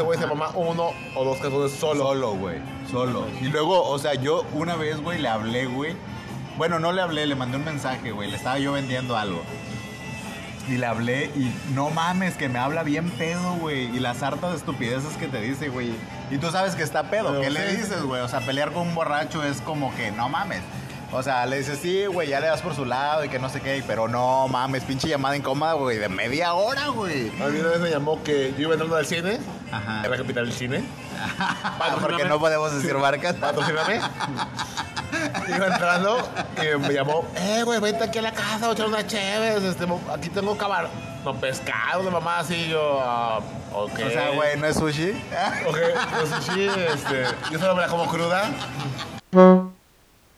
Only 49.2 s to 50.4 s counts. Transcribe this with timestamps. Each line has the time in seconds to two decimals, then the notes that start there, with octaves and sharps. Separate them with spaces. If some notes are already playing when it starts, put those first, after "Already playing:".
49.35 F#3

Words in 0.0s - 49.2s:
güey se mamá uno o dos cartones solo. Solo, güey. Solo. Y luego, o sea, yo una vez, güey, le hablé, güey. Bueno, no le hablé, le mandé un mensaje, güey. Le estaba yo vendiendo algo. Y le hablé y no mames, que me habla bien pedo, güey. Y las hartas estupideces que te dice, güey. Y tú sabes que está pedo. Pero ¿Qué sí. le dices, güey? O sea, pelear con un borracho es como que no mames. O sea, le dices, sí, güey, ya le das por su lado y que no sé qué. Pero no mames, pinche llamada incómoda, güey, de media hora, güey. A mí una vez me llamó que yo iba entrando al cine, Ajá. en la capital del cine. Porque no podemos decir marcas. Patrocíname. Iba entrando y me llamó, eh, güey, vente aquí a la casa, voy a echar unas chéves, este, aquí tengo cabar, no, pescado de mamá, así, yo, ah, ok. O sea, güey, ¿no es sushi? Ok, pues sushi, este, yo solo me la como cruda.